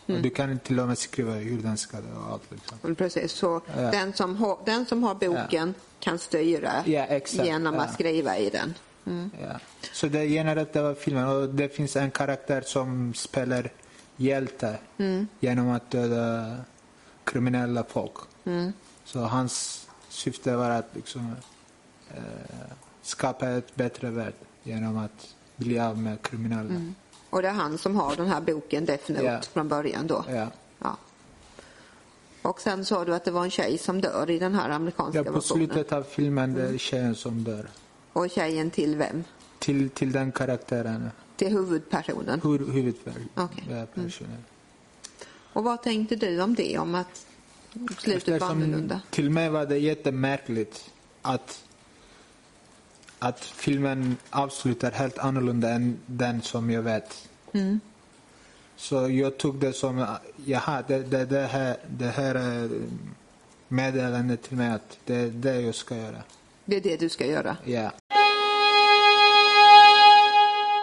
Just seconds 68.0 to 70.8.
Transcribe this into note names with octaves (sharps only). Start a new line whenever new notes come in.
G#4 G#5